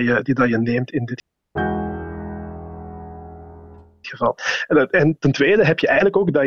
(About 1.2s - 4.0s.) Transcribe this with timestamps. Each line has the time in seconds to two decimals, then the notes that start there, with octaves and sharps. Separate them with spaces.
1.55 E1 C#2 E3 F#4 G6